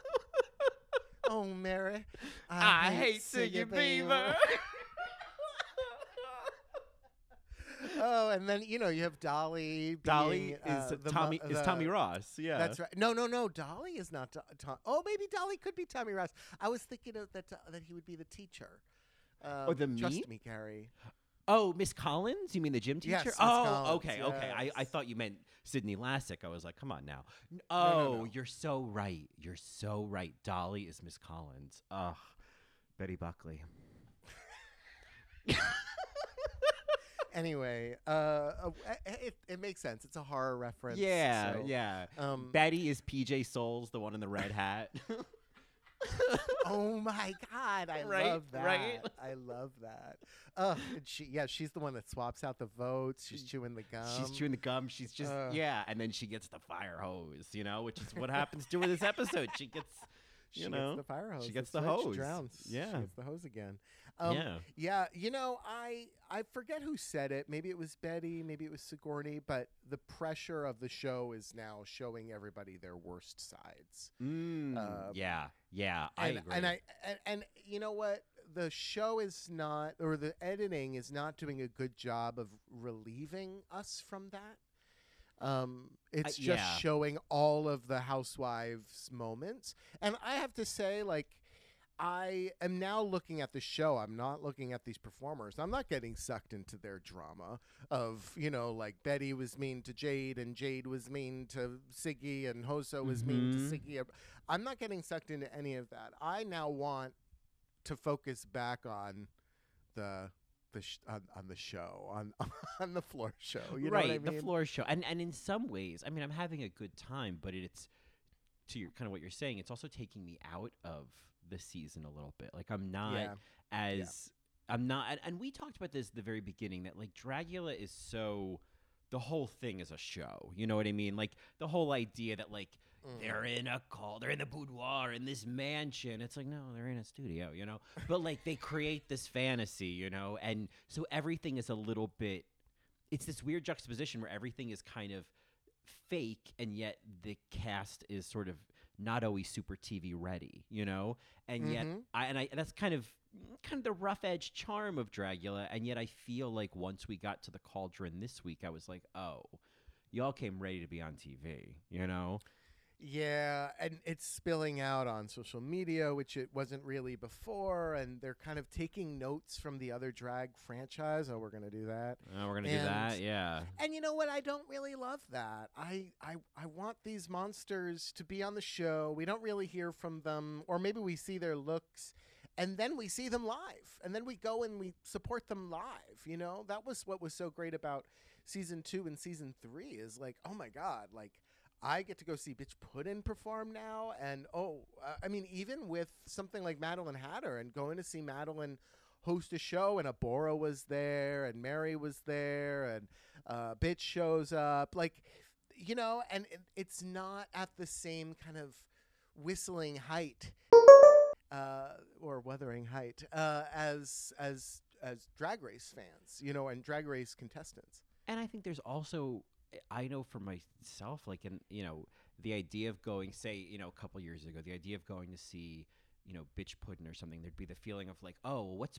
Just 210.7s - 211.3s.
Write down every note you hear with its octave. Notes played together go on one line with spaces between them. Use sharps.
A#4
C#5
D5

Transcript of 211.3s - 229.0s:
uh, or Wuthering height uh, as as as Drag Race fans, you know, and Drag Race contestants. and I think there's also I know for myself, like in you know the idea of going, say you know a couple years ago, the idea of going to see you know bitch pudding or something, there'd be the feeling of like, oh, well, what's